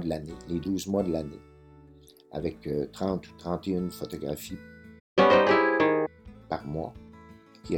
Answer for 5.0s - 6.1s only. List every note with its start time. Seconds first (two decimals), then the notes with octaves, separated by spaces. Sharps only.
5.18 G3 B3 C#4
5.30 G3 D#4 C5 D#5
5.47 E4 G4 G#4
5.80 D#3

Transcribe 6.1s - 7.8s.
par mois, qui